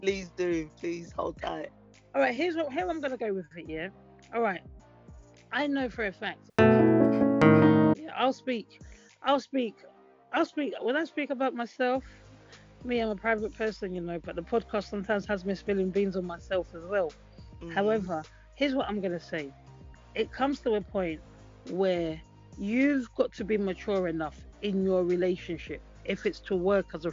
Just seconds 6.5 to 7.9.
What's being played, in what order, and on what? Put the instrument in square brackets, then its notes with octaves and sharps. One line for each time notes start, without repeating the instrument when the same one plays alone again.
[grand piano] B2 [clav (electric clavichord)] A3
[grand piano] E4
C#4
C#4
[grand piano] A2 [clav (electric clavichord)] D#3
[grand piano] D#4